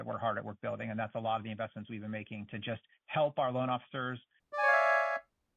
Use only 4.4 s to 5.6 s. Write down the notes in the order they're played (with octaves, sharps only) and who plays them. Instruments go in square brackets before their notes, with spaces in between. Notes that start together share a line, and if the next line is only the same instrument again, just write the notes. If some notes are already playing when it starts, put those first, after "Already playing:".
[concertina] D5
G#5
C#5
F5
E5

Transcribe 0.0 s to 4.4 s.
we're hard at work building, and that's a lot of the investments we've been making to just help our loan officers,